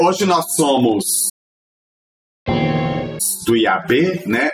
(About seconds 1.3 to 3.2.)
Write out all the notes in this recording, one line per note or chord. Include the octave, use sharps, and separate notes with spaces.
F1 A#1 D#3 E3 B3 C5 C#5 G5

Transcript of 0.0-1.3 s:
Hoje nós somos